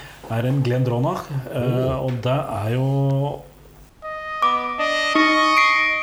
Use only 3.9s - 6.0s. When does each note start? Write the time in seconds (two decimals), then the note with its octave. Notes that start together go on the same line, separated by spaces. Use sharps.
4.04 D#5
4.42 B3 D6
4.79 D4 D#5
5.15 D#4 D#5 C#6
5.57 C7 D7